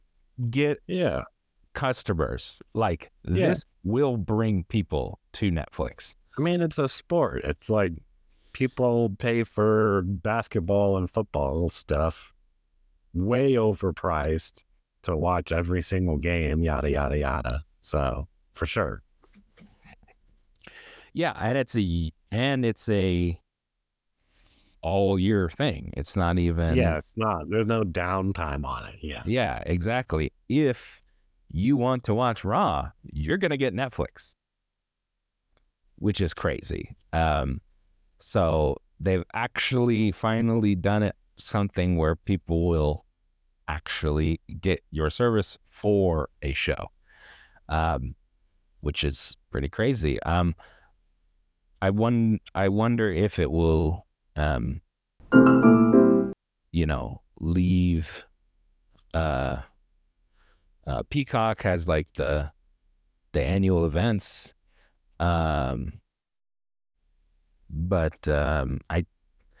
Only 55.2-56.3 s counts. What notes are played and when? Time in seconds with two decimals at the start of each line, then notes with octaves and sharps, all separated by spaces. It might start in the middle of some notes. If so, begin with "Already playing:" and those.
55.32 C3 E3 A3 C4 F6
55.46 E6
55.62 A#2 A3 E4 D6
55.92 A#2 G3 C4 E4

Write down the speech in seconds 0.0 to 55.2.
get yeah, customers. Like Yeah. this will bring people to Netflix. I mean, it's a sport. It's like people pay for basketball and football stuff way overpriced to watch every single game, yada, yada, yada. So, for sure. Yeah, and it's a and it's a all year thing. It's not even yeah, it's not, there's no downtime on it. Yeah. Yeah, exactly. If you want to watch Raw, you're going to get Netflix, which is crazy. Um, so they've actually finally done it something where people will actually get your service for a show, um, which is pretty crazy. Um, I won- I wonder if it will, um,